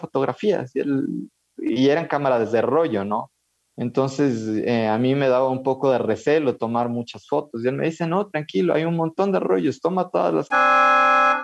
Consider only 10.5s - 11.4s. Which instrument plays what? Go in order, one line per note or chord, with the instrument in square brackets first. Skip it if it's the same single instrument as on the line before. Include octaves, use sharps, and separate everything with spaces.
[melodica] C4 D4 G#5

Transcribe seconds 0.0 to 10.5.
fotografías y, eran cámaras de rollo, ¿no? Entonces eh, a mí me daba un poco de recelo tomar muchas fotos y él me dice, no, tranquilo, hay un montón de rollos, toma todas las